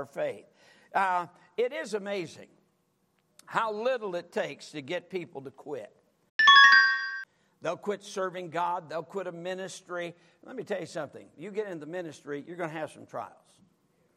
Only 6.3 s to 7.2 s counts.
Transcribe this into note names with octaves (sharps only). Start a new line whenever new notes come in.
A6
C#6
G#6
A#6
G6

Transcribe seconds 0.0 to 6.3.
faith. Uh, it is amazing how little it takes to get people to quit.